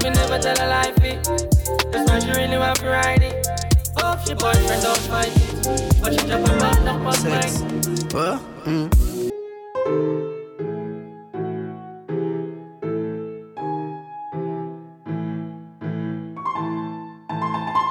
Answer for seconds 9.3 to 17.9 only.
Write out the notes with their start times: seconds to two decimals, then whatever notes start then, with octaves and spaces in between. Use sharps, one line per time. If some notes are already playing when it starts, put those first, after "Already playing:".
Already playing: G#4
9.75 C5
9.85 C3 D#3 A4
10.59 A2 E3 G#4
11.34 A2 E3 F#4
12.08 C3 E3 G#4
12.82 A2 E3 A4
13.57 C3 D#3 G#5
14.32 C3 E3
15.06 A2 E3
15.81 A2 E3
16.37 C#6
16.45 C6
16.55 A2 E3 A5
17.29 A2 E3 A5
17.42 C6
17.54 A5
17.67 A5
17.75 C6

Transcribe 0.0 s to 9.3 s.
me never tell a lie, fit. That's why she really want to ride it. Hope she boyfriend don't fight it. But she drop a band up on Sex. What? Mm.